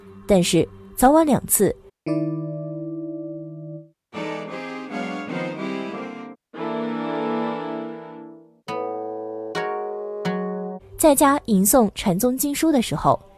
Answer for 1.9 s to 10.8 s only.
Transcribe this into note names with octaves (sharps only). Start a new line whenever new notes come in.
D#3 E4 D5
E2 E3 G#3 D#4 A4 D5
C4 D#4 G4 G#4
F#3 G#3 B3 D4 C#5 F5
D#3 F3 B3 C4 D#4 C5
G3 G#3 C4 E4 G4
D3 A#3 C4
E3 A#3 D4 E4 A4 A#4
A2 B3
G#3 F#4 A#4 C#5
F#3 F#4